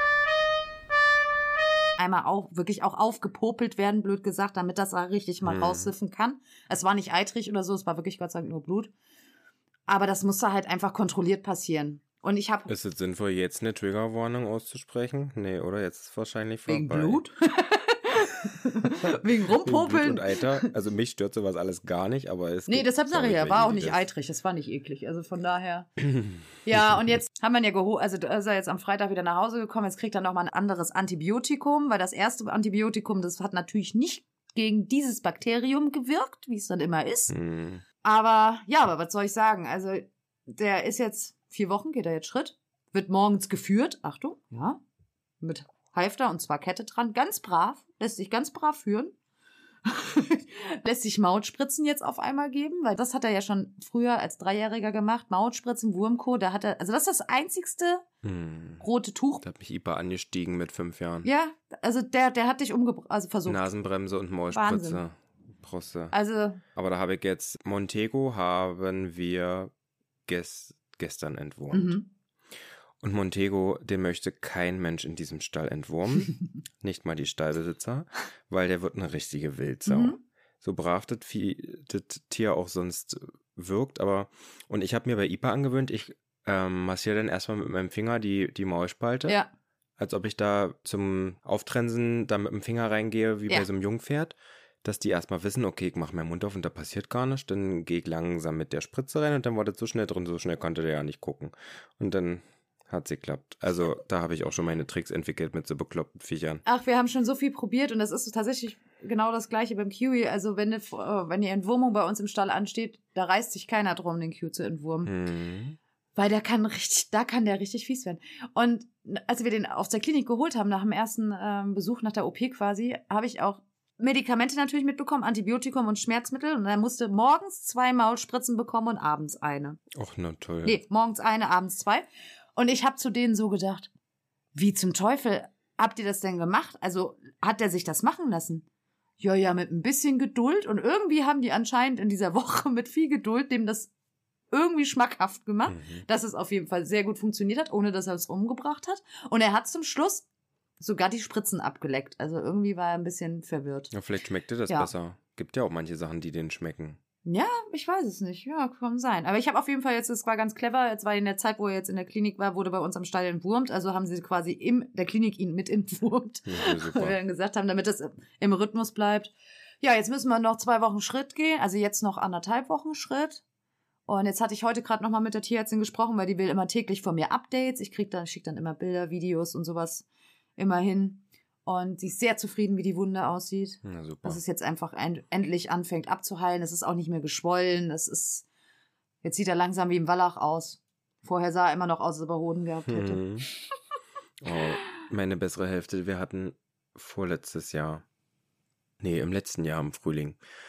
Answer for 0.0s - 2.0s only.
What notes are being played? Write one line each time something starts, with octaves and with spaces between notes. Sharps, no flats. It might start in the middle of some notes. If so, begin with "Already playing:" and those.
Already playing: D5
D#5
D5
D5
D#5